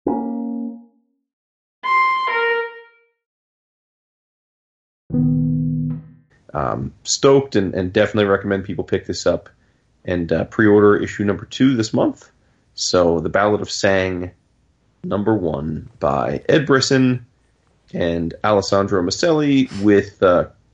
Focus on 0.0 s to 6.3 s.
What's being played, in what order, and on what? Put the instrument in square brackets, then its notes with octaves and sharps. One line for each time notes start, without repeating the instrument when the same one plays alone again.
[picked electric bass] A#3 B3 C#4
[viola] C6
A#4
[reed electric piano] C#2 A#2 D#3 B3